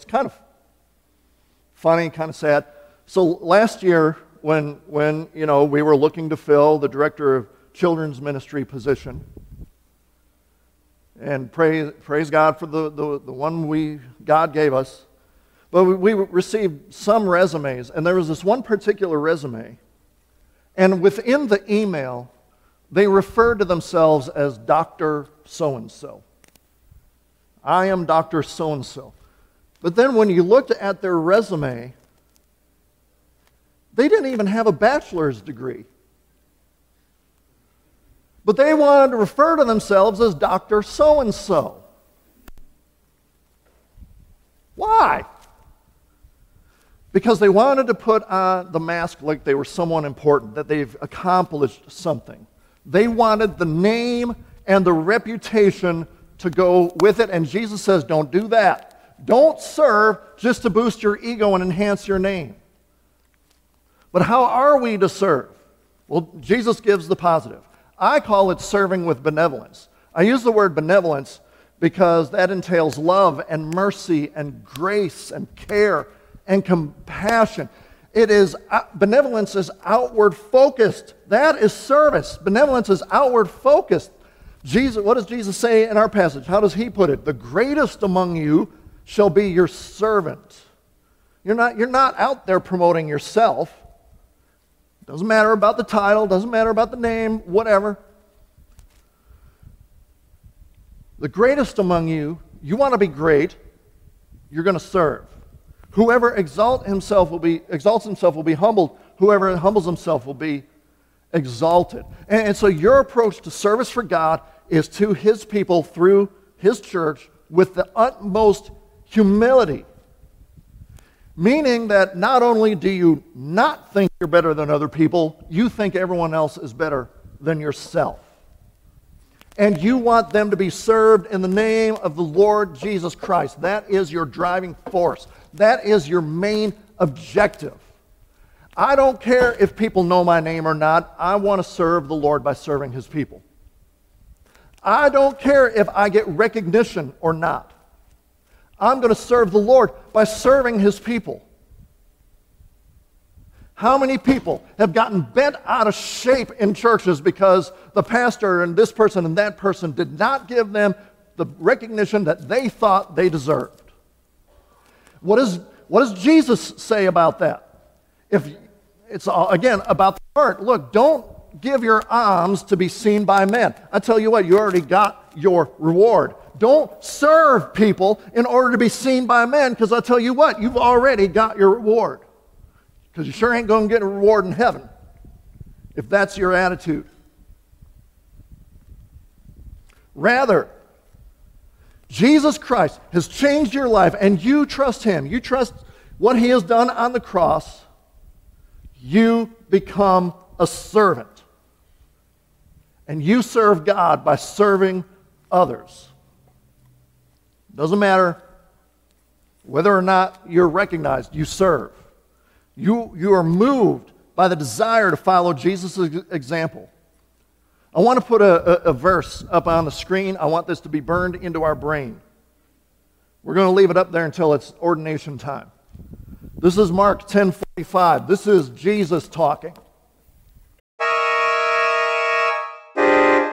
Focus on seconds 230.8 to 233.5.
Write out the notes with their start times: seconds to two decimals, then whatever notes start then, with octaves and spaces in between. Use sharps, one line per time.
231.00 A#4 D#5 E5 G#5 C#6 E6
232.97 D4 F4 G4 G#4 C5 D#5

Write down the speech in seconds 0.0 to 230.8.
kind of funny, kind of sad. So last year, when, when you know, we were looking to fill the director of children's ministry position, and praise, praise God for the, the, the one we, God gave us. But we, we received some resumes, and there was this one particular resume. And within the email, they referred to themselves as Dr. So and so. I am Dr. So and so. But then when you looked at their resume, they didn't even have a bachelor's degree. But they wanted to refer to themselves as Dr. So and so. Why? Because they wanted to put on the mask like they were someone important, that they've accomplished something. They wanted the name and the reputation to go with it. And Jesus says, don't do that. Don't serve just to boost your ego and enhance your name. But how are we to serve? Well, Jesus gives the positive. I call it serving with benevolence. I use the word benevolence because that entails love and mercy and grace and care and compassion. It is uh, benevolence is outward focused. That is service. Benevolence is outward focused. Jesus, what does Jesus say in our passage? How does he put it? The greatest among you shall be your servant. You're not, you're not out there promoting yourself. Doesn't matter about the title, doesn't matter about the name, whatever. The greatest among you, you want to be great, you're going to serve. Whoever exalt himself will be, exalts himself will be humbled. Whoever humbles himself will be exalted. And, and so your approach to service for God is to his people through his church with the utmost humility. Meaning that not only do you not think you're better than other people, you think everyone else is better than yourself and you want them to be served in the name of the Lord Jesus Christ. That is your driving force. That is your main objective. I don't care if people know my name or not. I want to serve the Lord by serving his people. I don't care if I get recognition or not. I'm going to serve the Lord by serving his people. How many people have gotten bent out of shape in churches because the pastor and this person and that person did not give them the recognition that they thought they deserved? What, is, what does Jesus say about that? If it's all, again about the heart. Look, don't give your alms to be seen by men. I tell you what, you already got your reward. Don't serve people in order to be seen by men, because I tell you what, you've already got your reward. Because you sure ain't going to get a reward in heaven if that's your attitude. Rather, Jesus Christ has changed your life and you trust Him. You trust what He has done on the cross. You become a servant. And you serve God by serving others. Doesn't matter whether or not you're recognized, you serve. You, you are moved by the desire to follow Jesus' example. I want to put a, a, a, verse up on the screen. I want this to be burned into our brain. We're going to leave it up there until it's ordination time. This is Mark 10:45. This is Jesus talking.